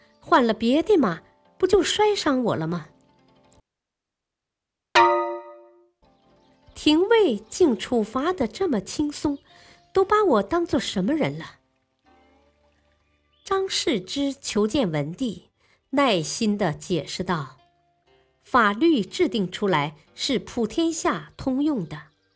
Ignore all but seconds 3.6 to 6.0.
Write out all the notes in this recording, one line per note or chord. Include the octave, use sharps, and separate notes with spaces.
F4 D5 A#5 D#6 B6